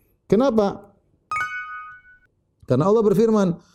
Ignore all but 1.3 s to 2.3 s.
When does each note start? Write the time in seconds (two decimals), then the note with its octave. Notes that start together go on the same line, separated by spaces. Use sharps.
1.31 D#6
1.36 C#7
1.41 F#6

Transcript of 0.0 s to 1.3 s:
Kenapa?